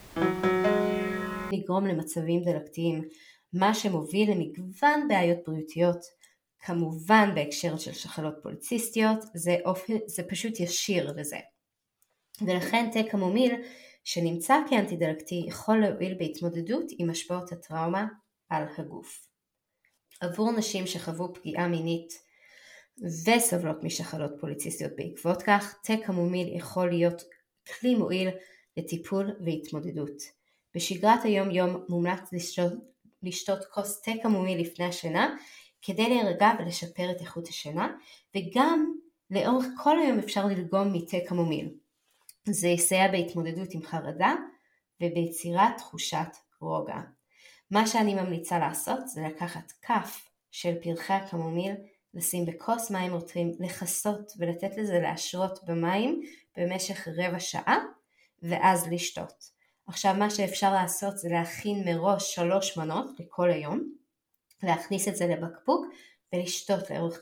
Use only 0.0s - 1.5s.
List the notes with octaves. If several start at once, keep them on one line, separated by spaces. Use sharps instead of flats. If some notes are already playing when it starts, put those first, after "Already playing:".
E3
F#3
F#3
G#3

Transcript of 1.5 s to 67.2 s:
לגרום למצבים דלקתיים, מה שמוביל למגוון בעיות בריאותיות. כמובן בהקשר של שחלות פוליציסטיות, זה, אופן, זה פשוט ישיר לזה. ולכן תה קמומיל שנמצא כאנטי-דלקתי יכול להועיל בהתמודדות עם השפעות הטראומה על הגוף. עבור נשים שחוו פגיעה מינית וסובלות משחלות פוליציסטיות בעקבות כך, תה קמומיל יכול להיות כלי מועיל לטיפול והתמודדות. בשגרת היום יום מומלץ לשתות, לשתות כוס תה קמומיל לפני השינה כדי להירגע ולשפר את איכות השינה וגם לאורך כל היום אפשר ללגום מתה קמומיל. זה יסייע בהתמודדות עם חרדה וביצירת תחושת רוגע. מה שאני ממליצה לעשות זה לקחת כף של פרחי הקמומיל, לשים בכוס מים רותחים, לכסות ולתת לזה להשרות במים במשך רבע שעה ואז לשתות. עכשיו מה שאפשר לעשות זה להכין מראש שלוש מנות לכל היום, להכניס את זה לבקבוק ולשתות לאורך